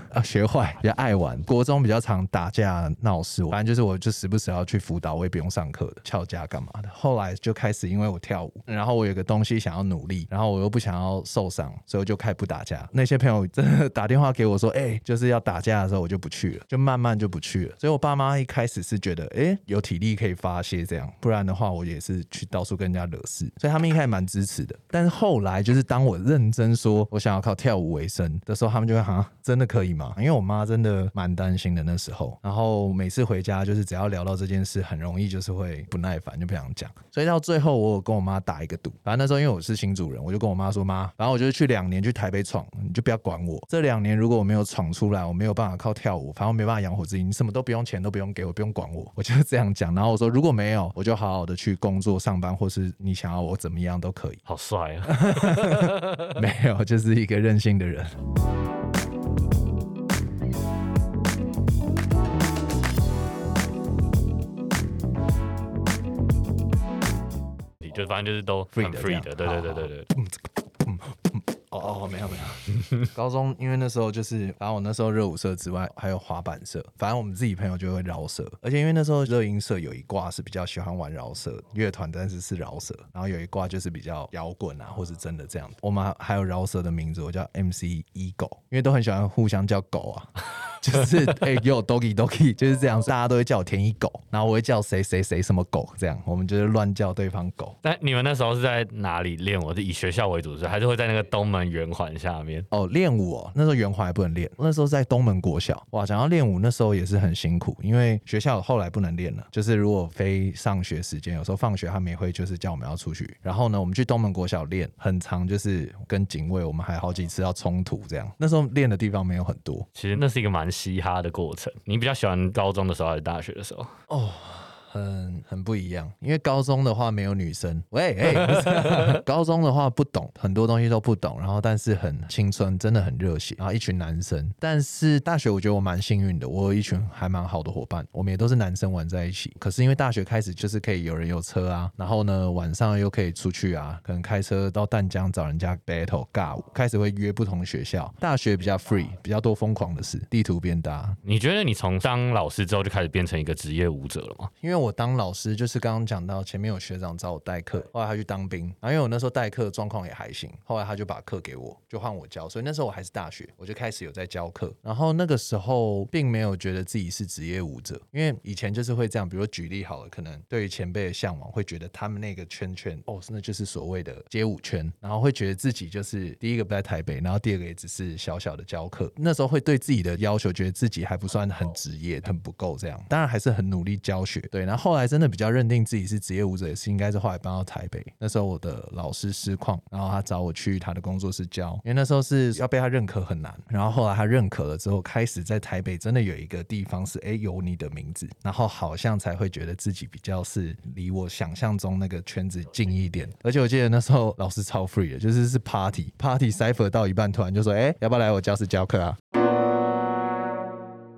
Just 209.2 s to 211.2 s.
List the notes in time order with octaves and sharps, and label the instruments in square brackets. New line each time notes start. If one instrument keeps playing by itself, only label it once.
[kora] A#2 [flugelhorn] F#3 [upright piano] B3 D4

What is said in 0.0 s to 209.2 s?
啊学坏，比较爱玩，国中比较常打架闹事，反正就是我就时不时要去辅导，我也不用上课的，翘家干嘛的。后来就开始因为我跳舞，然后我有个东西想要努力，然后我又不想要受伤，所以我就开始不打架。那些朋友真的打电话给我说，哎、就是要打架的时候，我就不去了，就慢慢就不去了。所以我爸妈一开始是觉得，哎、有体力可以发泄这样，不然的话我也是去到处跟人家惹事，所以他们一开始蛮支持的。但是后来就是当我认真说我想要靠跳舞为生的时候，他们就会哈，真的可以吗？因为我妈真的蛮担心的那时候，然后每次回家就是只要聊到这件事，很容易就是会不耐烦，就不想讲。所以到最后，我有跟我妈打一个赌，反正那时候因为我是新主人，我就跟我妈说：“妈，反正我就去两年去台北闯，你就不要管我。这两年如果我没有闯出来，我没有办法靠跳舞，反正我没办法养活自己，你什么都不用钱都不用给我，不用管我。”我就是这样讲。然后我说：“如果没有，我就好好的去工作上班，或是你想要我怎么样都可以。好帅啊！”没有，就是一个任性的人。你就反正就是都 free 的，对对对对对。哦哦，没有没有， 高中因为那时候就是，反正我那时候热舞社之外还有滑板社，反正我们自己朋友就会饶舌，而且因为那时候热音社有一挂是比较喜欢玩饶舌乐团，但是是饶舌，然后有一挂就是比较摇滚啊，或是真的这样。我们还有饶舌的名字，我叫 MC 一狗，因为都很喜欢互相叫狗啊。就是哎，给我 doggy doggy，就是这样，大家都会叫我田一狗，然后我会叫谁谁谁什么狗，这样我们就是乱叫对方狗。那你们那时候是在哪里练？我是以学校为主，是还是会在那个东门圆环下面？哦，练舞哦，那时候圆环还不能练，那时候在东门国小。哇，讲到练舞，那时候也是很辛苦，因为学校后来不能练了，就是如果非上学时间，有时候放学他们也会就是叫我们要出去。然后呢，我们去东门国小练，很长，就是跟警卫我们还好几次要冲突这样。那时候练的地方没有很多，其实那是一个蛮嘻哈的过程。你比较喜欢高中的时候还是大学的时候？哦很很不一样，因为高中的话没有女生，喂，哎、不是 高中的话不懂很多东西都不懂，然后但是很青春，真的很热血，然后一群男生。但是大学我觉得我蛮幸运的，我有一群还蛮好的伙伴，我们也都是男生玩在一起。可是因为大学开始就是可以有人有车啊，然后呢晚上又可以出去啊，可能开车到淡江找人家 battle 尬舞，开始会约不同学校。大学比较 free，比较多疯狂的事，地图变大，你觉得你从当老师之后就开始变成一个职业舞者了吗？因为我当老师，就是刚刚讲到前面有学长找我代课，后来他去当兵，然后因为我那时候代课状况也还行，后来他就把课给我，就换我教，所以那时候我还是大学，我就开始有在教课。然后那个时候并没有觉得自己是职业舞者，因为以前就是会这样，比如举例好了，可能对于前辈的向往，会觉得他们那个圈圈哦，那就是所谓的街舞圈，然后会觉得自己就是第一个不在台北，然后第二个也只是小小的教课，那时候会对自己的要求觉得自己还不算很职业，很不够这样，当然还是很努力教学，对，然后后来真的比较认定自己是职业舞者，也是应该是后来搬到台北，那时候我的老师失况，然后他找我去他的工作室教，因为那时候是要被他认可很难，然后后来他认可了之后，开始在台北真的有一个地方是哎有你的名字，然后好像才会觉得自己比较是离我想象中那个圈子近一点，而且我记得那时候老师超 free 的，就是是 party party cipher 到一半，突然就说哎要不要来我教室教课啊？